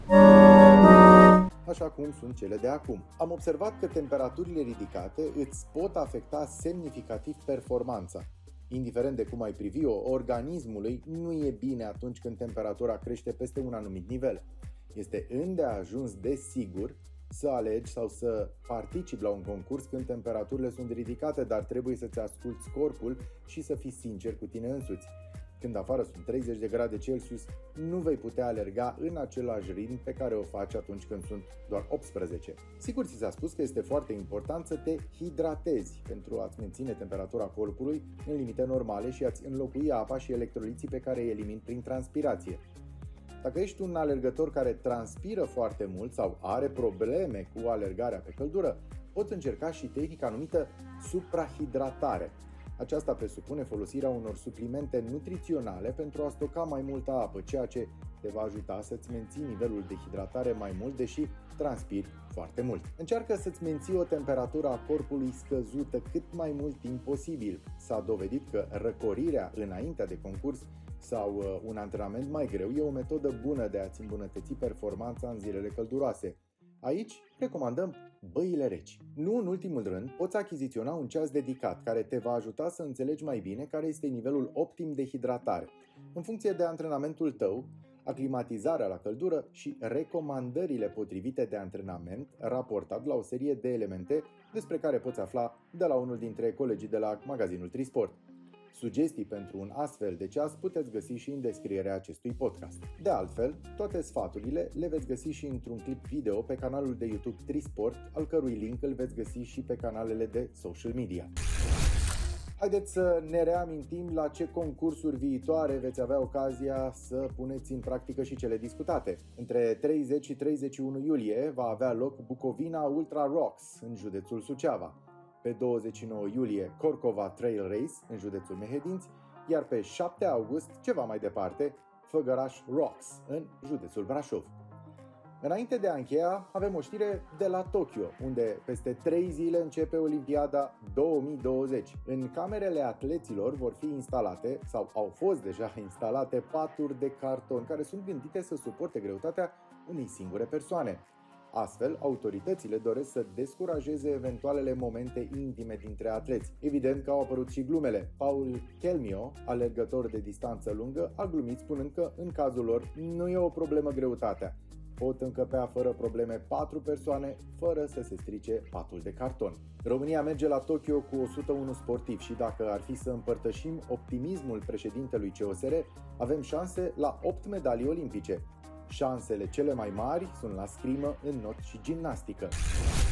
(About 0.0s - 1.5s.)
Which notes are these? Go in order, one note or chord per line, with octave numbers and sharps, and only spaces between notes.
E2 G3 D4 C#5 A#5
F#3 D#4